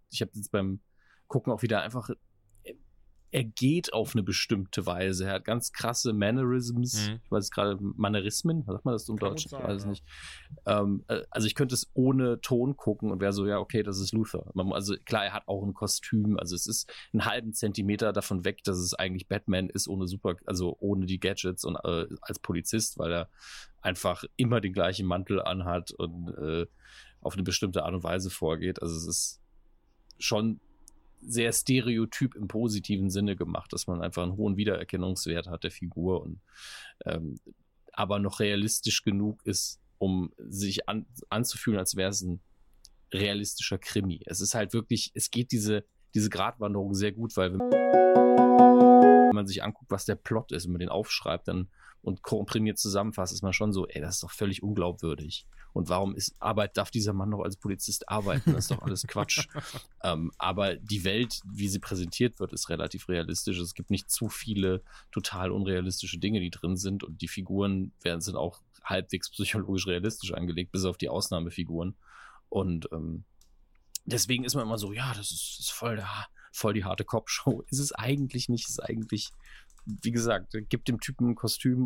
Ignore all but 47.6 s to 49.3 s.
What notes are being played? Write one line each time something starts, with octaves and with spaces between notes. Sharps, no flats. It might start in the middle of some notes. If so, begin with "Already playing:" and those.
Already playing: B3
C#5
F#4
B3
B3
B3
B3
G#4